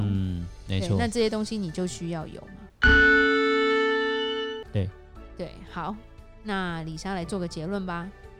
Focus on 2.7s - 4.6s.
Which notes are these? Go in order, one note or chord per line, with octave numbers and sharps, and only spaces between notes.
B3 C#4 A4 F#6